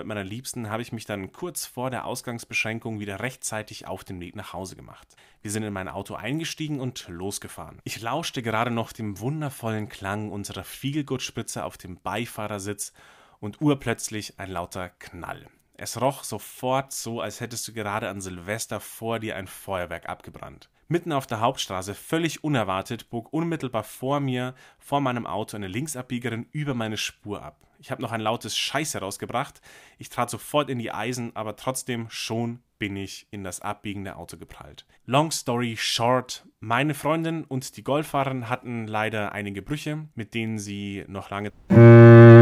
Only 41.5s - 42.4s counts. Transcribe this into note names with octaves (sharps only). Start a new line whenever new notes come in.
A#2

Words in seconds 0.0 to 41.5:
mit meiner Liebsten habe ich mich dann kurz vor der Ausgangsbeschränkung wieder rechtzeitig auf den Weg nach Hause gemacht. Wir sind in mein Auto eingestiegen und losgefahren. Ich lauschte gerade noch dem wundervollen Klang unserer Feelgood-Spritze auf dem Beifahrersitz und urplötzlich ein lauter Knall. Es roch sofort so, als hättest du gerade an Silvester vor dir ein Feuerwerk abgebrannt. Mitten auf der Hauptstraße, völlig unerwartet, bog unmittelbar vor mir, vor meinem Auto, eine Linksabbiegerin über meine Spur ab. Ich habe noch ein lautes Scheiße rausgebracht. Ich trat sofort in die Eisen, aber trotzdem schon bin ich in das abbiegende Auto geprallt. Long story short, meine Freundin und die Golffahrerin hatten leider einige Brüche, mit denen sie noch lange